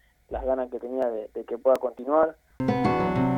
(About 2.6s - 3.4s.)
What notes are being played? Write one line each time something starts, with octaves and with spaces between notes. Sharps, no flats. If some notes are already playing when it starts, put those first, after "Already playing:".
Already playing: C3
B3
E2 D4 F#4
F#3
C3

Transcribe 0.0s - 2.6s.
las ganas que tenía de, que pueda continuar.